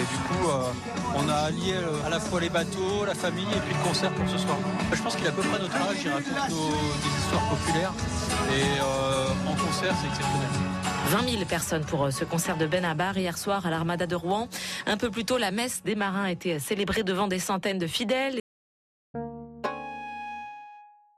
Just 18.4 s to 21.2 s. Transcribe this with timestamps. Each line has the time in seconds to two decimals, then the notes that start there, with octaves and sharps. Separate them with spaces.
19.14 D2 A#3
19.64 D3 C4 C#4 G#5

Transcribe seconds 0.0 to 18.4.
coup euh, on a allié à la fois les bateaux, la famille et puis le concert pour ce soir. Je pense qu'il a à peu près notre âge, il raconte des histoires populaires et en concert c'est exceptionnel. 20 000 personnes pour euh, ce concert de Benabar hier soir à l'Armada de Rouen. Un peu plus tôt, la messe des marins a été célébrée devant des centaines de fidèles